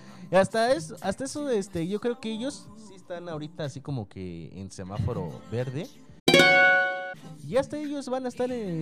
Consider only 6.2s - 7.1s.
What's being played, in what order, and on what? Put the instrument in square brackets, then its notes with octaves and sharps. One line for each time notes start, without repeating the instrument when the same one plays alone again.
[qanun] G5
C#5
F#5